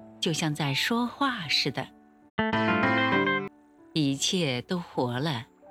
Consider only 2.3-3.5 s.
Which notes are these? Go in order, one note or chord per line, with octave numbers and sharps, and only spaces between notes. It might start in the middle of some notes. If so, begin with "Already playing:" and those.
A3
A2 A3
G2 F4
A2 C4
C5
D3 G3 C5
C5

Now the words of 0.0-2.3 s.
就像在说话似的。